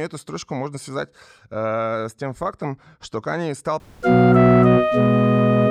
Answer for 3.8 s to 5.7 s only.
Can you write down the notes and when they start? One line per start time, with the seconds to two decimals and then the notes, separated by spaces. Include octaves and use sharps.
4.04 B2 F#3 B3 F5
4.34 E5
4.64 D#5
4.94 B2 G#3 B3